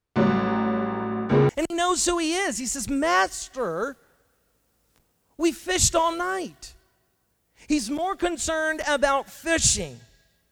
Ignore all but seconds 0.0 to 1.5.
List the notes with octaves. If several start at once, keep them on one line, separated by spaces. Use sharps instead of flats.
A1 F#3 G3
C#2 A#2 C#3 G#3 C4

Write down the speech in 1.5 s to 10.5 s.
and he knows who he is. He says, Master, we fished all night. He's more concerned about fishing